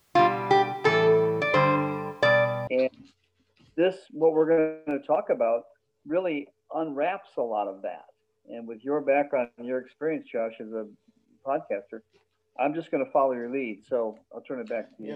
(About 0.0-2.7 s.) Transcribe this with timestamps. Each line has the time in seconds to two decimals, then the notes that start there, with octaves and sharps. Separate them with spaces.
0.15 B2 G3 F4
0.51 G4
0.84 A2 E3 G3 A4
1.42 D5
1.54 G2 D3 G3 C5
2.23 B2 G3 D5